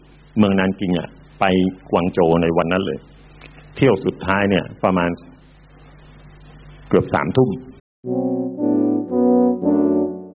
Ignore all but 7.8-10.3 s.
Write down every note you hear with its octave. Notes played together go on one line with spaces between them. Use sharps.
B2 F#3 C4
A2 F#3 B3 D4
F#2 F#3 B3
F#2 F#3 A3 D4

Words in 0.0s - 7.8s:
เมืองนานกิงอะไปกวางโจในวันนั้นเลยเที่ยวสุดท้ายเนี่ย ประมาณเกือบสามทุ่ม